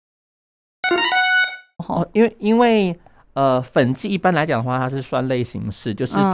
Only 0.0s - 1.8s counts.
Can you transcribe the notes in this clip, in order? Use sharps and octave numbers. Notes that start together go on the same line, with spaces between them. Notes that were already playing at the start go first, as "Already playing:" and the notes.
F#5
F4
A#5
B5
F#5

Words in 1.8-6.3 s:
哈哦？，因为因为呃粉剂一般来讲的话，它是酸类形式，就是嗯。